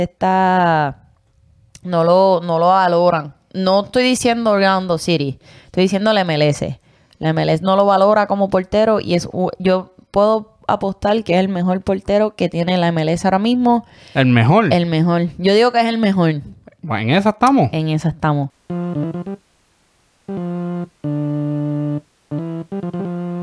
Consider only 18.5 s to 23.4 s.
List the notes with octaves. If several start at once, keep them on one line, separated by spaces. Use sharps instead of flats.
F3
D3
E3
F3
G3
G3
F3
D3
D3
E3
G3
F3
F3
G3
F3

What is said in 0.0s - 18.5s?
está, no lo, no lo valoran. No estoy diciendo Orlando City, estoy diciendo la MLS. La MLS no lo valora como portero y es, yo puedo apostar que es el mejor portero que tiene la MLS ahora mismo. El mejor. El mejor. Yo digo que es el mejor. Bueno, en esa estamos. En esa estamos.